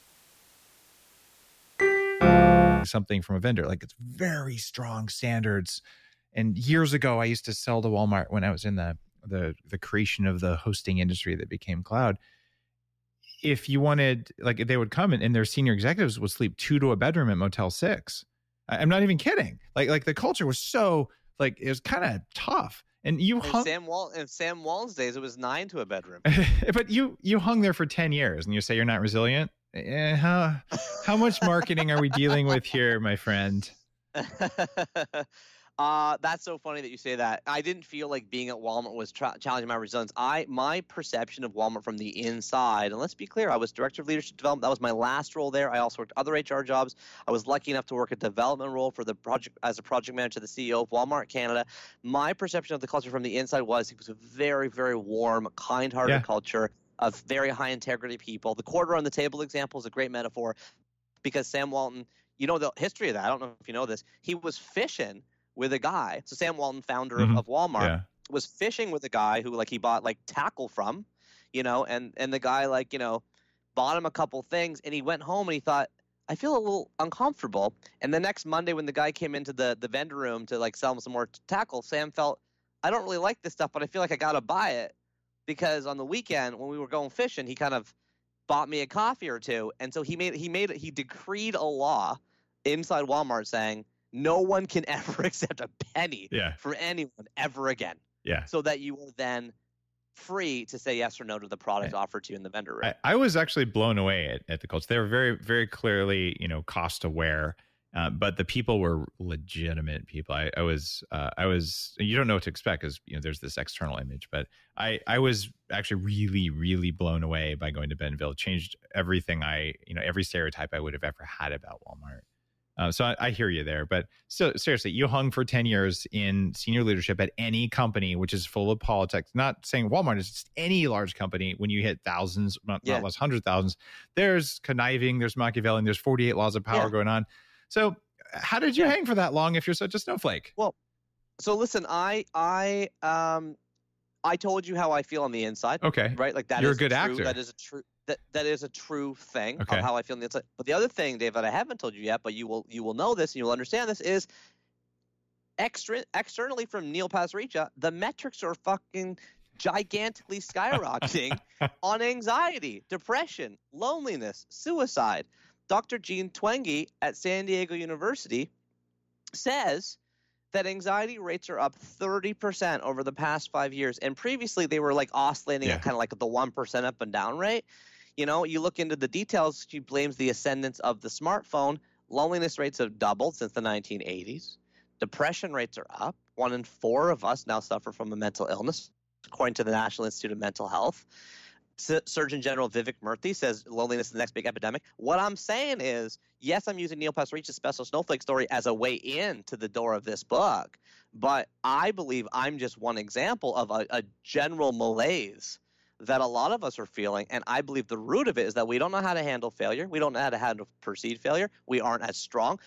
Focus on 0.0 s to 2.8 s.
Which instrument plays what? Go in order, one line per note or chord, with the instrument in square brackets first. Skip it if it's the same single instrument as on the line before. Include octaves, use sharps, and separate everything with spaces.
[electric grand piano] G4 B6
[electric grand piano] C#2 F#4 D6 [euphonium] F3